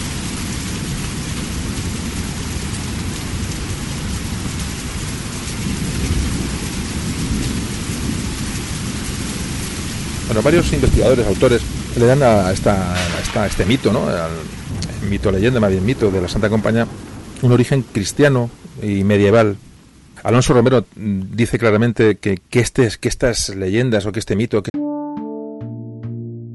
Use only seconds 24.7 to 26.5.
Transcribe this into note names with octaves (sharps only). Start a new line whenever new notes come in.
D4
A3
A#2
A#2